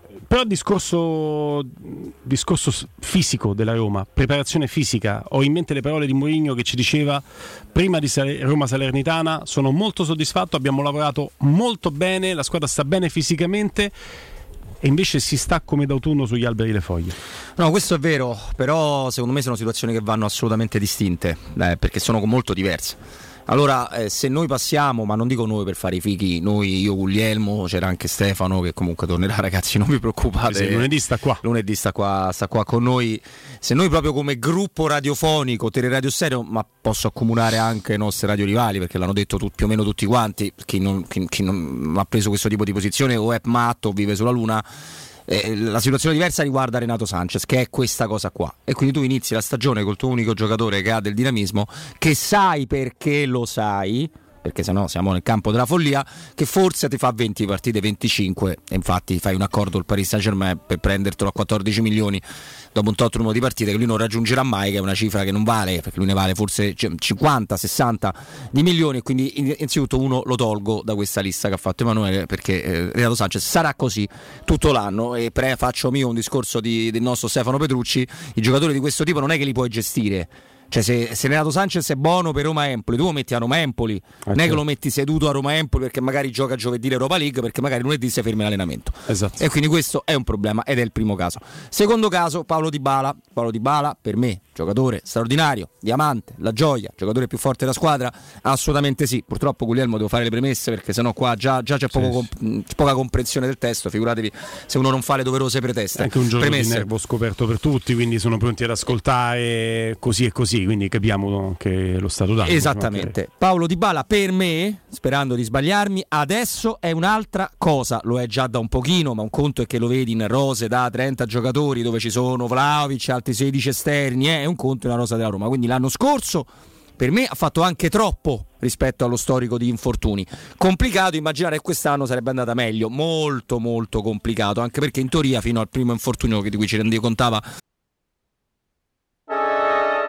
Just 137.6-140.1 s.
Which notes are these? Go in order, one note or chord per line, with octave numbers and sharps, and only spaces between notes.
C#4 D4 E4 G#4 A4 D#5